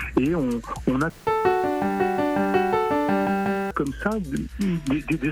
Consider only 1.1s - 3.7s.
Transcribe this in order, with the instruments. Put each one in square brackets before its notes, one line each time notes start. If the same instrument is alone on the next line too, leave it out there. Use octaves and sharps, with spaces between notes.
[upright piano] A4
F#4
D4
G3
F#4
D4
G3
F#4
A4
D4
G3
G3
G3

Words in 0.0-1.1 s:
Et on, on a